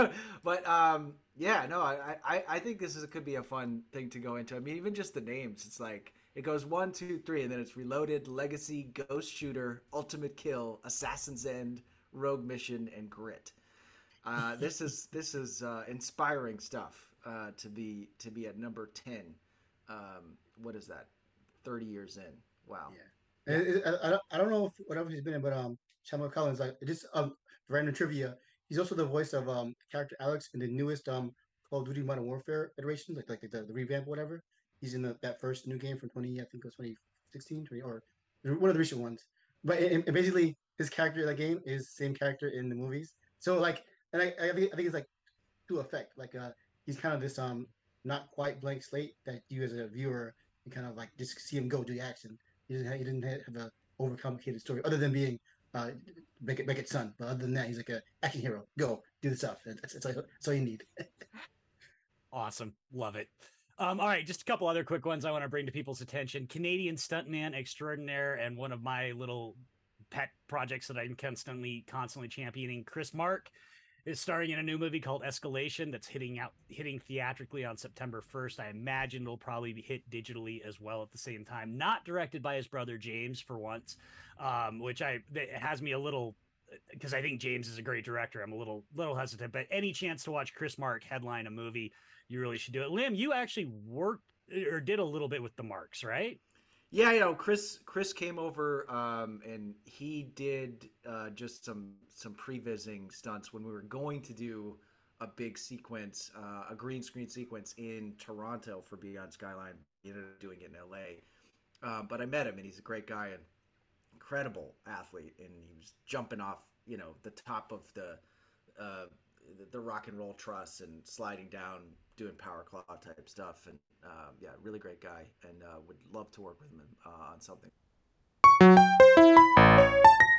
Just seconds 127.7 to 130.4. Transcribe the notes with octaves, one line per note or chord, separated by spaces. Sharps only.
C#6
F#3
G5
C5
E4
B5
A1
C#5
A5
A#6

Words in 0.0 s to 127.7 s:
but um, yeah, no, I, I I think this is could be a fun thing to go into. I mean, even just the names, it's like it goes one, two, three, and then it's Reloaded, Legacy, Ghost Shooter, Ultimate Kill, Assassin's End, Rogue Mission, and Grit. Uh, this is this is uh, inspiring stuff uh, to be to be at number ten. Um, what is that? Thirty years in. Wow. Yeah. yeah. I, I, I don't know if, whatever he's been in, but um, Samuel Collins, like just um, random trivia. He's also the voice of um character Alex in the newest um Call of Duty Modern Warfare iteration, like like the, the revamp, whatever. He's in the, that first new game from twenty, I think it was 2016, 20, or one of the recent ones. But it, it basically, his character in that game is same character in the movies. So like, and I, I think I think it's like to effect. Like uh, he's kind of this um not quite blank slate that you as a viewer you kind of like just see him go do the action. He didn't have, he didn't have a overcomplicated story other than being uh Beckett Beckett's son. But other than that, he's like a action hero. Go do the stuff. That's, that's, all, that's all you need. awesome, love it. Um, all right, just a couple other quick ones I want to bring to people's attention. Canadian stuntman extraordinaire and one of my little pet projects that I'm constantly constantly championing, Chris Mark is starring in a new movie called Escalation that's hitting out hitting theatrically on September 1st. I imagine it'll probably be hit digitally as well at the same time. Not directed by his brother James for once, um, which I has me a little because I think James is a great director. I'm a little little hesitant, but any chance to watch Chris Mark headline a movie, you really should do it. Liam, you actually worked or did a little bit with the Marks, right? Yeah, you know, Chris Chris came over um, and he did uh, just some some pre-visiting stunts when we were going to do a big sequence, uh, a green screen sequence in Toronto for Beyond Skyline. He ended up doing it in L.A. Um, but I met him and he's a great guy and incredible athlete, and he was jumping off, you know, the top of the uh, the, the rock and roll truss and sliding down, doing parkour type stuff, and um, yeah, really great guy, and uh, would love to work with him uh, on something